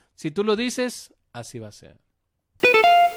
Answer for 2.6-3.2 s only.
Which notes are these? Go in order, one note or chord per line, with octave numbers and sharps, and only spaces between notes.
B4
A4
F5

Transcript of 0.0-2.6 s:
Si tú lo dices, así va a ser.